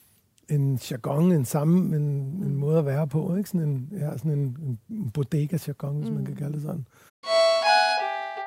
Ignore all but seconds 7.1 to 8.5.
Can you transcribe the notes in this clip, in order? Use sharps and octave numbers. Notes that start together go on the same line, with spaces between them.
E5 C#6
F#5 G#5
G4